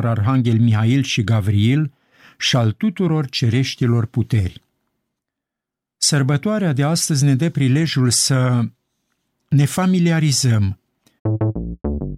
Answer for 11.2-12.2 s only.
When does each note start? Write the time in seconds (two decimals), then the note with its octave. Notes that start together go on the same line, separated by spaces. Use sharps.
11.25 A2
11.41 A2
11.55 A#1
11.84 D2
12.01 G1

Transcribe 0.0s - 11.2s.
Arhanghel Mihail și Gavril și al tuturor cereștilor puteri. Sărbătoarea de astăzi ne dă prilejul să ne familiarizăm